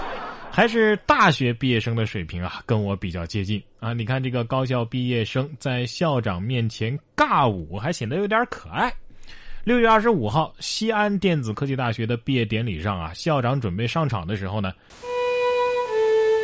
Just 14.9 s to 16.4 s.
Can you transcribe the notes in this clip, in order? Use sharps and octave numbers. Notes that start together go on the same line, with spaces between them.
B4
A4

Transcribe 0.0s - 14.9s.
还是大学毕业生的水平啊，跟我比较接近啊。你看这个高校毕业生在校长面前尬舞，还显得有点可爱。六月二十五号，西安电子科技大学的毕业典礼上啊，校长准备上场的时候呢，